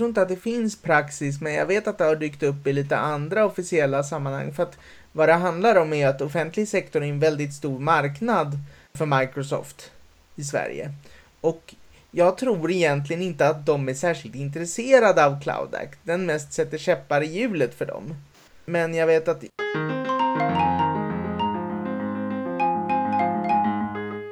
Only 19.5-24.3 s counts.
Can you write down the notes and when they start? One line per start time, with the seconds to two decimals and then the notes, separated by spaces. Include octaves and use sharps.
19.59 G#4
19.74 D#3
19.89 C4
20.05 C4 C6
20.19 C4 A#5
20.35 D#3 F5
20.49 F2
20.55 A#5
20.59 G#5
20.65 C4
20.79 D#3 A#5
20.95 G#3
21.10 F2
21.24 G#3
21.39 G#2 A#5
21.54 F3
21.70 G#2
21.85 C4
22.00 G#2
22.15 C4
22.30 C4
22.45 F3
22.60 F3 G#5
22.74 G#2
22.89 C4 G#5
23.05 G#2
23.13 G#5
23.19 F3 F5
23.34 G#2
23.44 F5
23.49 G#2 G#5
23.64 G#2
23.81 G#2
23.95 G#4
24.11 G#4